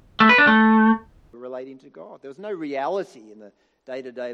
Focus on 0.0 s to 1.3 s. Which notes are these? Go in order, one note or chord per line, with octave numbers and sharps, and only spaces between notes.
A3
B4
D4
A3